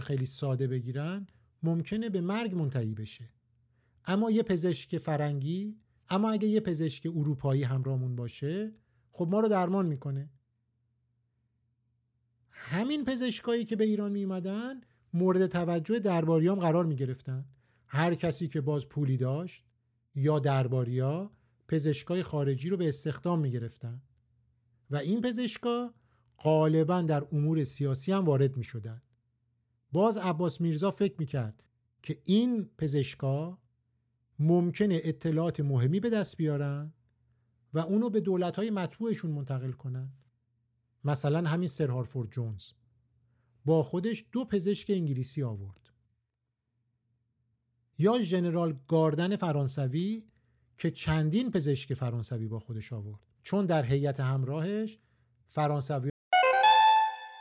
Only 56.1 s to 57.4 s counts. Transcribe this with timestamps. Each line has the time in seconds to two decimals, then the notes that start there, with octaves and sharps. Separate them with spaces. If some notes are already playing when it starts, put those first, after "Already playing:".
56.33 F#5
56.43 C5
56.53 G5
56.63 A5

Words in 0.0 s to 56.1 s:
خیلی ساده بگیرن ممکنه به مرگ منتهی بشه. اما یه پزشک فرنگی اما اگه یه پزشک اروپایی همراهمون باشه خب ما رو درمان می‌کنه. همین پزشکایی که به ایران می اومدن مورد توجه درباریام قرار می گرفتن هر کسی که باز پولی داشت یا درباریا پزشکای خارجی رو به استخدام می گرفتن و این پزشکا غالبا در امور سیاسی هم وارد می شدن. باز عباس میرزا فکر می کرد که این پزشکا ممکنه اطلاعات مهمی به دست بیارن و اونو به دولتهای مطبوعشون منتقل کنن. مثلا همین سر هارفورد جونز. با خودش دو پزشک انگلیسی آورد. یا ژنرال گاردن فرانسوی که چندین پزشک فرانسوی با خودش آورد. چون در هیئت همراهش فرانسوی